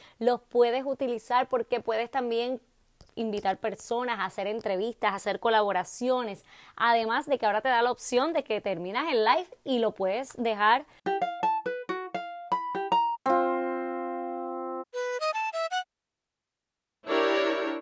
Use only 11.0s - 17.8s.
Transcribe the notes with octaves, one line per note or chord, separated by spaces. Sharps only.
G4
F5
A5
B4
F#4
F5
B5
G4
A#5
C4 F4
B4
D#5
A5
E5
F#5
D4 E4 G4 A#4 C#5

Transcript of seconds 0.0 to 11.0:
los puedes utilizar porque puedes también invitar personas, a hacer entrevistas, a hacer colaboraciones. Además de que ahora te da la opción de que terminas el live y lo puedes dejar,